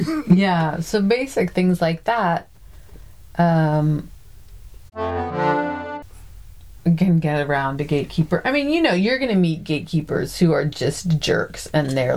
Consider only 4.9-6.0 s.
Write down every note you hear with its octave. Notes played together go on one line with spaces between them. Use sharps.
F2 A3
B3
D3 F3
D4
F2